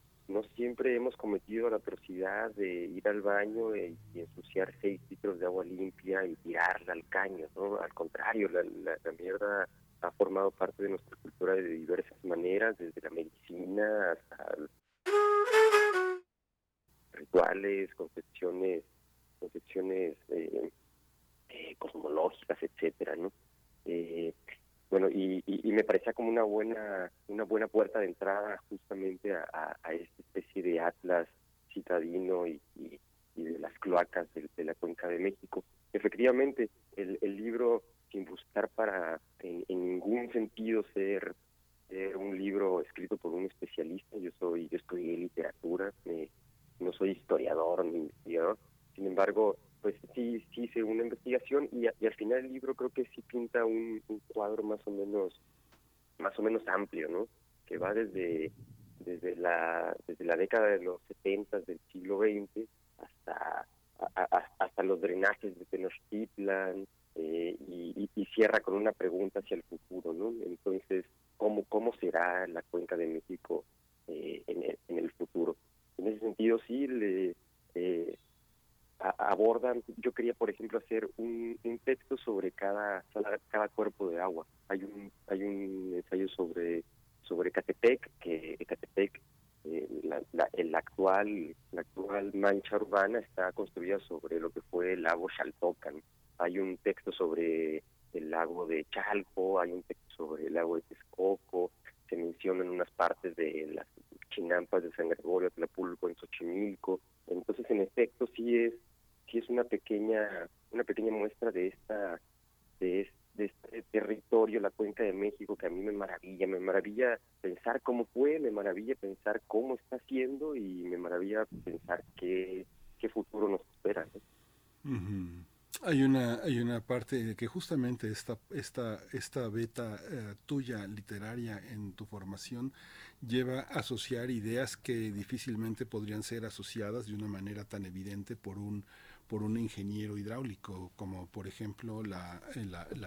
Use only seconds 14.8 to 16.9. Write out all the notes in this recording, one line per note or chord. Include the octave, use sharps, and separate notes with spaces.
F#4
G#4
B4
A4
G#4
F#4